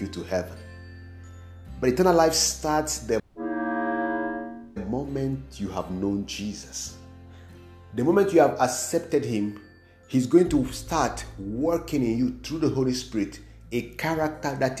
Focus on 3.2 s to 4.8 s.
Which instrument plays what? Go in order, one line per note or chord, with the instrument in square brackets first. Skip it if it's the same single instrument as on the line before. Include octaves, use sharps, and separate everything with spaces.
[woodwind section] C#3 A#3 D#4 E4